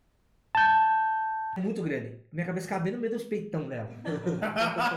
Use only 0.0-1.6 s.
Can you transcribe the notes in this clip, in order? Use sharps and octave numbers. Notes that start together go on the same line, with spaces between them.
A5 G6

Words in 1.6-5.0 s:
muito grande. Minha cabeça cabe no meio dos peitão dela.